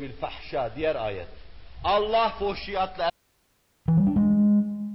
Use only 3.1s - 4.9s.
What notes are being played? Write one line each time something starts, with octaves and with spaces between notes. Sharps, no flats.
E3
G3
D4
G#3